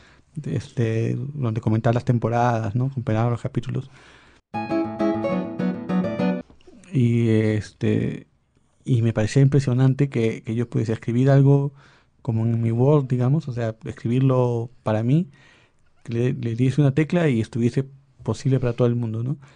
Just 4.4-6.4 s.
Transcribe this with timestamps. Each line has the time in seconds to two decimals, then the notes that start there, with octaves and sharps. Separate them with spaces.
4.54 A2 G#5
4.69 G#3 C#4 E4
4.84 A2
4.99 G#3 C#4 E4 E5
5.14 A2
5.24 C#5
5.29 F#3 B3 D4
5.44 A2
5.59 F#3 B3 D4
5.74 A2
5.89 F#3 B3 D4
6.04 A2 D5
6.19 F#3 B3 D4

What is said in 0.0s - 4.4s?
este, donde comentaba las temporadas, ¿no? Comparaba los capítulos.